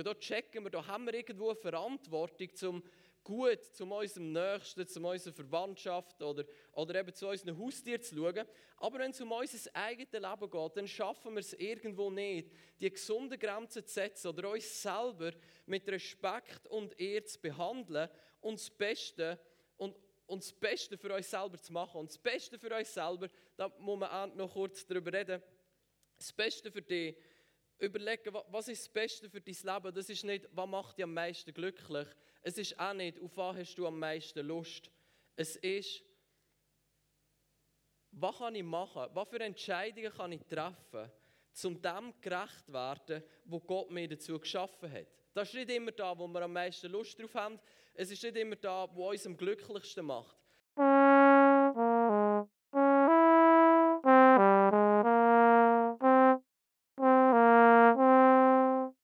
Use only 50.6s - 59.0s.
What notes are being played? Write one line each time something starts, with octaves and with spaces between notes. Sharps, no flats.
C#4
A#3
G#3
C#4
E4
C4
G3
G#3
A#3
C4
C4
A#3
C4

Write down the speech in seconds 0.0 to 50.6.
Da checken wir, da haben wir irgendwo eine Verantwortung, um gut, zu unserem Nächsten, zu unserer Verwandtschaft oder, oder eben zu unseren Haustieren zu schauen. Aber wenn es um unser eigenes Leben geht, dann schaffen wir es irgendwo nicht, die gesunden Grenzen zu setzen oder uns selber mit Respekt und Ehre zu behandeln und das Beste und, und das Beste für uns selber zu machen. Und das Beste für uns selber, da muss man noch kurz darüber reden, das Beste für dich überlegen, was ist das Beste für dein Leben. Das ist nicht, was macht dich am meisten glücklich. Es ist auch nicht, auf was hast du am meisten Lust. Es ist, was kann ich machen? Was für Entscheidungen kann ich treffen, um dem gerecht zu werden, wo Gott mir dazu geschaffen hat. Das ist nicht immer da, wo wir am meisten Lust drauf haben. Es ist nicht immer da, wo uns am glücklichsten macht.